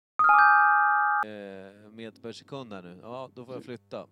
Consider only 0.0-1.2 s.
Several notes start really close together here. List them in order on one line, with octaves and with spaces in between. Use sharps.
D#6 F6 G#5 D6 G6